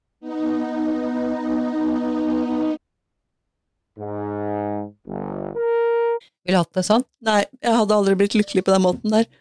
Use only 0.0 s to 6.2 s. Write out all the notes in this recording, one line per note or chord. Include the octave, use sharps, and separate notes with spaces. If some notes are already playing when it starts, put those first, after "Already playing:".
B3 D#4
G#2
G1
A#4